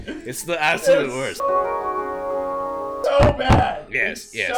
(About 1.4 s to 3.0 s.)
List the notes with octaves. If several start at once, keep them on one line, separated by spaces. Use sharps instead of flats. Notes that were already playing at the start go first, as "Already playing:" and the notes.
Already playing: C#4 E4 B4 C#5 D#5
G#3 F#4
G#4
G#3 A#4
D#4 F#4
C#4 G#4
F#3
C#4 G#4
E4
D#4
G#3